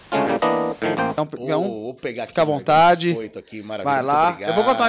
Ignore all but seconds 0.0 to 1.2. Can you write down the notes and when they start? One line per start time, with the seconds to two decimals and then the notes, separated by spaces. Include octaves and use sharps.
0.12 D2 C#3 G#3 A3 C#4 F4
0.27 A2 C#3 G3 A#3
0.42 E3 A#3 B3 D4 D#5
0.82 A2 D#3 F3
0.97 A1 A#3 C5 G5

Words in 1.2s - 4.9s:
é um, que é um- Vou pegar aqui fica à vontade. biscoito Aqui, maravilha, vai lá. obrigado. Eu vou contar uma